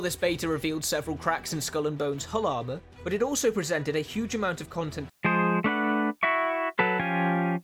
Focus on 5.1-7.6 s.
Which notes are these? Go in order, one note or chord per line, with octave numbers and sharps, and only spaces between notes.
F3 G#3 G#4 C5
A3 D4 B4 F#5
E4 F#4 E5 C#6
F#3 A4 B4
F3 C#4 F4 G4 G#5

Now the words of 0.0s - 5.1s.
this beta revealed several cracks in Skull and Bones' hull armour, but it also presented a huge amount of content